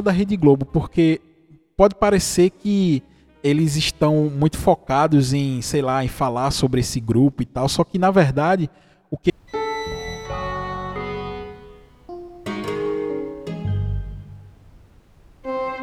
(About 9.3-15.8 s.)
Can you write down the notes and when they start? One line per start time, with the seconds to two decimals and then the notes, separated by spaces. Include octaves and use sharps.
9.53 A4 B6
9.86 E1 E2
10.30 F#1 D2 F#4 C#5 G#5 D#6
10.96 B3 G#4 D#6 C7
12.09 F4
12.46 G#3 D#4 F#4 C#6 C7
12.64 D#3 G#4
13.10 C#4
13.47 E3 G#3 G#4
13.65 G1 G6
15.45 C4 C5